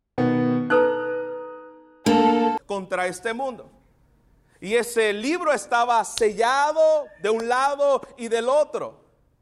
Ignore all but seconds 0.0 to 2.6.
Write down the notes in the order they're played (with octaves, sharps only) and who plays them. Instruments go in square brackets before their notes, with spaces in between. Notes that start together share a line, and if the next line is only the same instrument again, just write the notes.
[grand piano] B2 D#3 B3
[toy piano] D#4 A4 B4 [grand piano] A#5 D#6 F#6
[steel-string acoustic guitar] A#3 [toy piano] D4 [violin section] A4